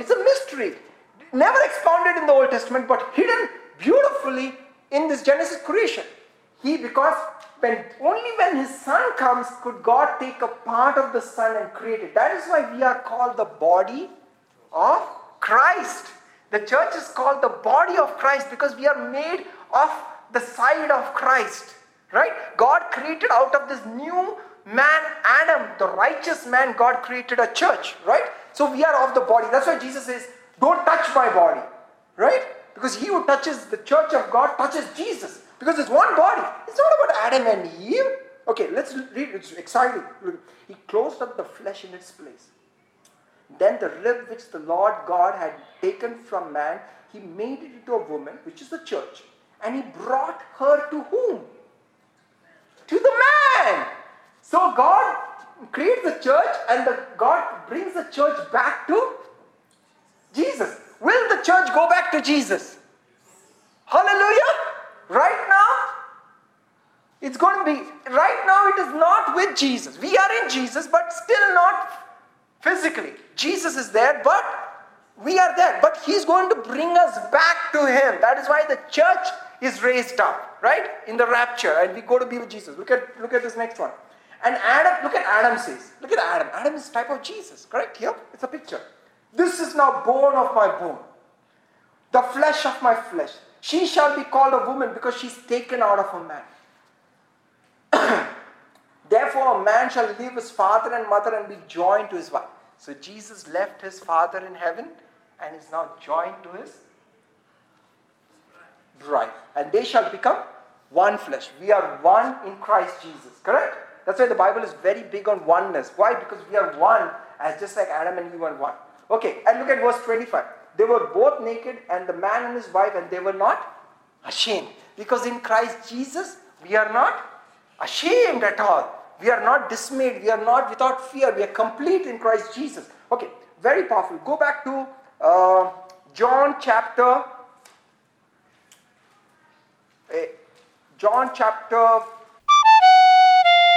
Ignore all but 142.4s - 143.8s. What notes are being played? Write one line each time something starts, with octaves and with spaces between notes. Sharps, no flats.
D6
A5
F#5
F5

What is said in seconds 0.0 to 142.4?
It's a mystery. Never expounded in the Old Testament, but hidden beautifully in this Genesis creation. He, because when only when his son comes could God take a part of the son and create it. That is why we are called the body of Christ. The church is called the body of Christ because we are made of the side of Christ. Right? God created out of this new man, Adam, the righteous man, God created a church. Right? So we are of the body. That's why Jesus says, Don't touch my body. Right? Because he who touches the church of God touches Jesus. Because it's one body. It's not about Adam and Eve. Okay, let's read. It's exciting. He closed up the flesh in its place. Then the rib which the Lord God had taken from man, he made it into a woman, which is the church. And he brought her to whom? To the man. So God creates the church and the God brings the church back to Jesus. Will the church go back to Jesus? Hallelujah. Right now, it's going to be, right now, it is not with Jesus. We are in Jesus, but still not physically. Jesus is there, but we are there. But He's going to bring us back to Him. That is why the church is raised up, right? In the rapture, and we go to be with Jesus. Look at look at this next one. And Adam, look at Adam says. Look at Adam. Adam is type of Jesus, correct? Here, it's a picture. This is now bone of my bone, the flesh of my flesh. She shall be called a woman because she's taken out of a man. Therefore, a man shall leave his father and mother and be joined to his wife. So Jesus left his father in heaven and is now joined to his bride. And they shall become one flesh. We are one in Christ Jesus. Correct? That's why the Bible is very big on oneness. Why? Because we are one, as just like Adam and Eve are one. Okay, and look at verse 25. They were both naked, and the man and his wife, and they were not ashamed. Because in Christ Jesus, we are not ashamed at all. We are not dismayed. We are not without fear. We are complete in Christ Jesus. Okay, very powerful. Go back to uh, John chapter. Uh, John chapter.